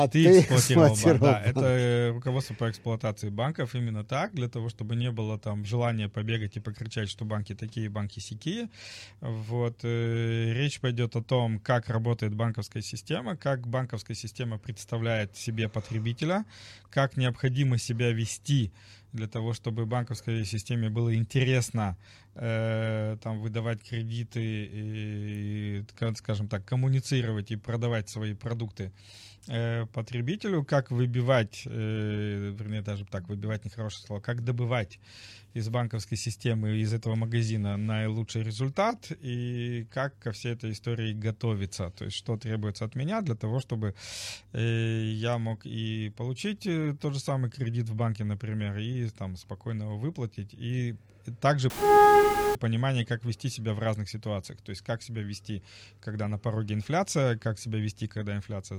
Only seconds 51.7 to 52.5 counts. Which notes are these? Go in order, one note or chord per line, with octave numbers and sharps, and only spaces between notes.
G#4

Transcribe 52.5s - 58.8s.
понимание, как вести себя в разных ситуациях. То есть, как себя вести, когда на пороге инфляция, как себя вести, когда инфляция